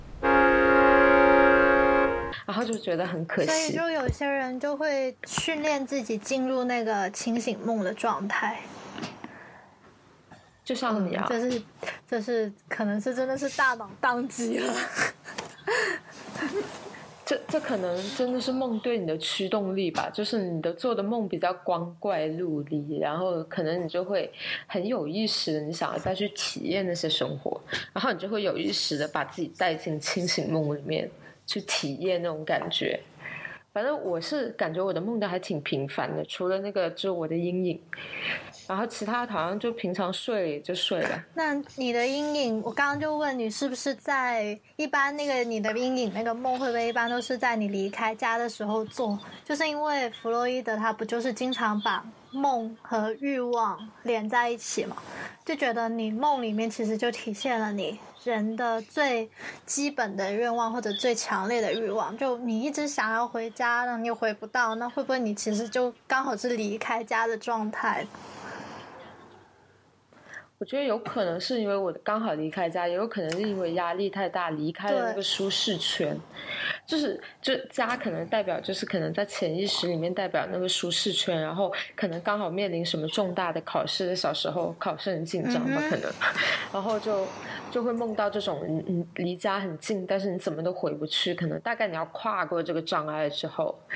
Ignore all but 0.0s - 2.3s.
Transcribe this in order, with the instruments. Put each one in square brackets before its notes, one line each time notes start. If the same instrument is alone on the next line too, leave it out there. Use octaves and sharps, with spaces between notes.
[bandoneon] C#4 F4 G#4 A#4 C5 C#5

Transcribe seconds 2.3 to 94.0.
然后就觉得很可惜。所以就有些人就会训练自己进入那个清醒梦的状态，就像你啊，这是这是可能是真的是大脑宕机了。这这可能真的是梦对你的驱动力吧，就是你的做的梦比较光怪陆离，然后可能你就会很有意识的，你想要再去体验那些生活，然后你就会有意识的把自己带进清醒梦里面去体验那种感觉。反正我是感觉我的梦都还挺频繁的，除了那个就是我的阴影，然后其他好像就平常睡就睡了。那你的阴影，我刚刚就问你是不是在一般那个你的阴影那个梦会不会一般都是在你离开家的时候做？就是因为弗洛伊德他不就是经常把。梦和欲望连在一起嘛，就觉得你梦里面其实就体现了你人的最基本的愿望或者最强烈的欲望。就你一直想要回家，那你又回不到，那会不会你其实就刚好是离开家的状态？我觉得有可能是因为我刚好离开家，也有可能是因为压力太大，离开了那个舒适圈。就是，就家可能代表，就是可能在潜意识里面代表那个舒适圈，然后可能刚好面临什么重大的考试，小时候考试很紧张吧，可能，然后就就会梦到这种，嗯，离家很近，但是你怎么都回不去，可能大概你要跨过这个障碍之后，